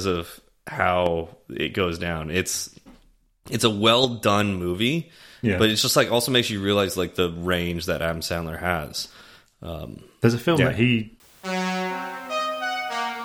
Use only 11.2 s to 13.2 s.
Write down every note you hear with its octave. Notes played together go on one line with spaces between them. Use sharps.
F#3
C4
D#5
F#5
A#3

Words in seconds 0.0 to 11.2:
of how it goes down. It's it's a well done movie, Yeah. but it's just like also makes you realize like the range that Adam Sandler has. Um, There's a film Yeah. that he